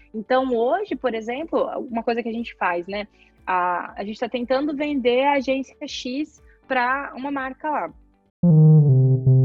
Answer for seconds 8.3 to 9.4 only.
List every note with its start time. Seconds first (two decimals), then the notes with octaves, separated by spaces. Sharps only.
8.43 F3
8.50 D#3
8.79 D3
8.89 C3
9.26 C3